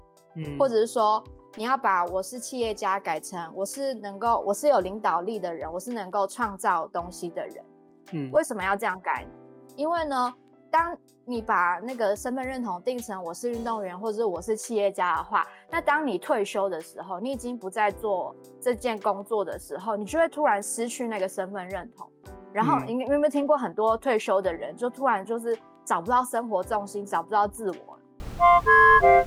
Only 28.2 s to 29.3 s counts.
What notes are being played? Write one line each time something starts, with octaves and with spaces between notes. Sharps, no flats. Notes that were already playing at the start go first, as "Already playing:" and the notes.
F5 C6 D6
A4 C6 C#6 G#6
G4 C5 E5 F5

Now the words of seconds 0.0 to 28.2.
嗯，或者是说你要把我是企业家改成我是能够我是有领导力的人，我是能够创造东西的人，嗯，为什么要这样改？因为呢。当你把那个身份认同定成我是运动员或者我是企业家的话，那当你退休的时候，你已经不再做这件工作的时候，你就会突然失去那个身份认同。然后你有没有听过很多退休的人就突然就是找不到生活重心，找不到自我？